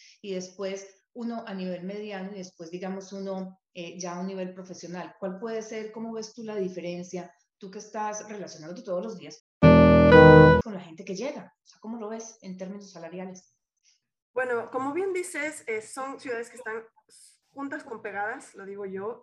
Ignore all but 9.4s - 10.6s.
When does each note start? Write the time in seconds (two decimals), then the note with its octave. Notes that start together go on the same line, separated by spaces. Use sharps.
9.63 E1 D4
10.12 D#3 B4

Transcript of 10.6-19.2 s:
con la gente que llega? O sea, ¿cómo lo ves en términos salariales? Bueno, como bien dices, eh, son ciudades que están juntas con pegadas, lo digo yo.